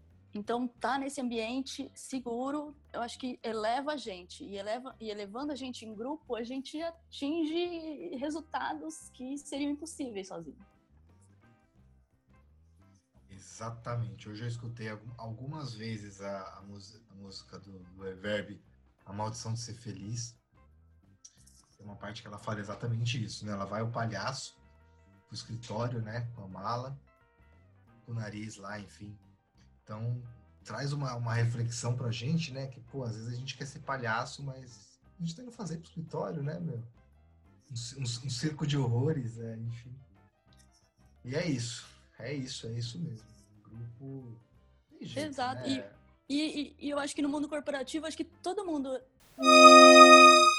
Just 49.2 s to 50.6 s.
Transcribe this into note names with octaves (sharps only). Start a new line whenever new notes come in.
C4 F4 D#5 D#6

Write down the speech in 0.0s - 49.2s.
Então, tá nesse ambiente seguro, eu acho que eleva a gente. E, eleva, e elevando a gente em grupo, a gente atinge resultados que seriam impossíveis sozinho. Exatamente. Eu escutei algumas vezes a, a, música, a música do, do Reverb, A Maldição de Ser Feliz. Tem uma parte que ela fala exatamente isso, né? Ela vai ao palhaço, pro escritório, né? Com a mala, com o nariz lá, enfim. Então, traz uma, uma reflexão pra gente, né? Que, pô, às vezes a gente quer ser palhaço, mas a gente tá indo fazer pro escritório, né, meu? Um, um, um circo de horrores, é, enfim. E é isso. É isso, é isso mesmo. O grupo. Jeito, Exato. Né? E, e, e, eu acho que no mundo corporativo, acho que todo mundo,